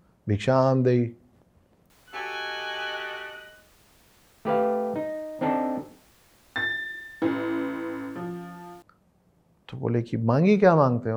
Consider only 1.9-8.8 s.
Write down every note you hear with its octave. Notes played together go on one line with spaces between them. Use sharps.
F#4 G4 A4 D#5 G#5 F#6
A3 G4 B4 F5
D#4
C4 D4 D#4 A4
A6
A1
F3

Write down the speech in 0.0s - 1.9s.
भिक्षा आम दई